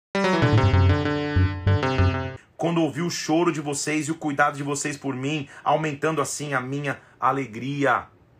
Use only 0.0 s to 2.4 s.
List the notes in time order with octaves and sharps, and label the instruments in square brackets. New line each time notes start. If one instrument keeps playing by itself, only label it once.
[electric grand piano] G3
F#3
E3
[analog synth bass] B2 [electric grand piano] D3
[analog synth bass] A2
[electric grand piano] C3
[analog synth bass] G2
[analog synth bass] F#2 [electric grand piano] C3
[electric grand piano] D3
D3
[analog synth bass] F#2
[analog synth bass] G2 [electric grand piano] D3
[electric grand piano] C3
[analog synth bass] F#2 [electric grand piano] C3
[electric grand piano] C3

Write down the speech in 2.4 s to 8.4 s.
quando ouvi o choro de vocês e o cuidado de vocês por mim, aumentando assim a minha alegria.